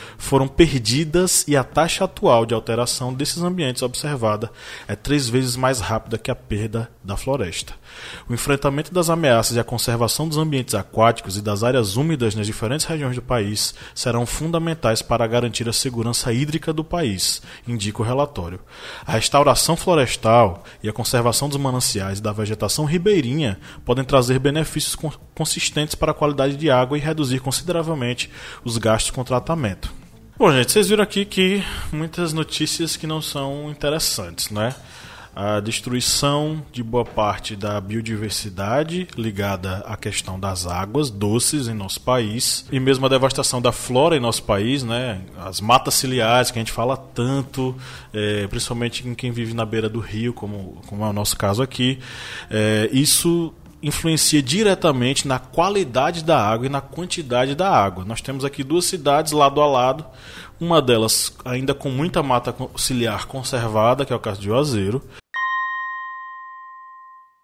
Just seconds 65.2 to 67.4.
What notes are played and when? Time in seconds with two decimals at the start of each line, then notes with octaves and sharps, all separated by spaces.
65.34 C6 A#6